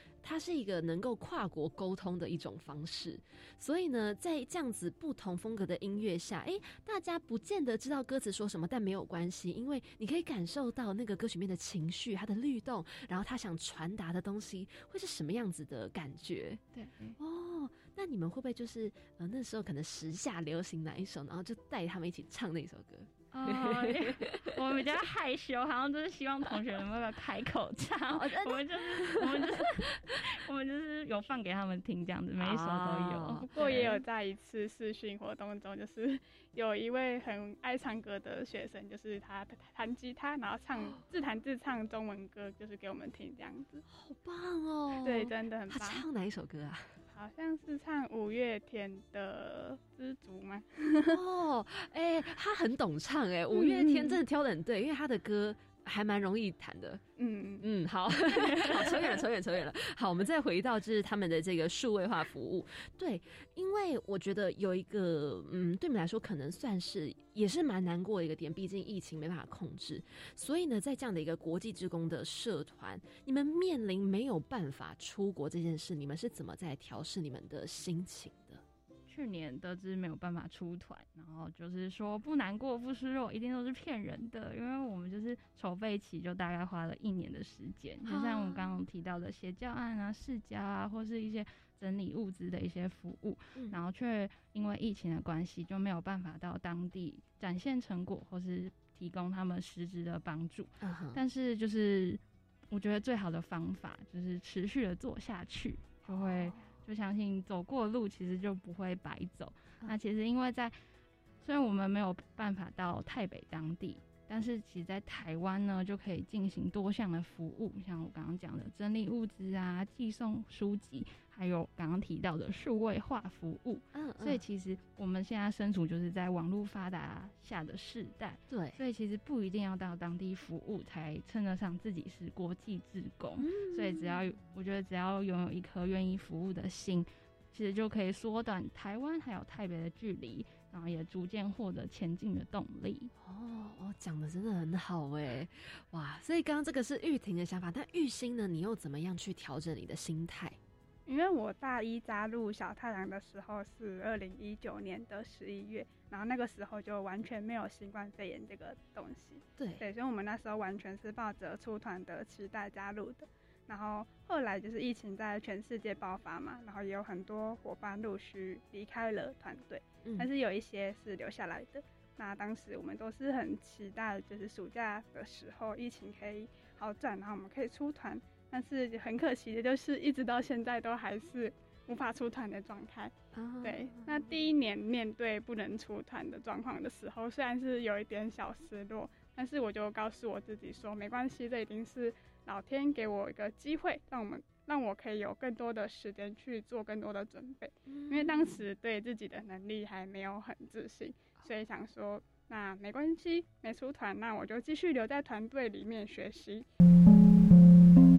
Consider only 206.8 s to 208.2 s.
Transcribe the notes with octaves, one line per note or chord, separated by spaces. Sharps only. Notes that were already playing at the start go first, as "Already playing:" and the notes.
Already playing: F3
G#3
F3
C4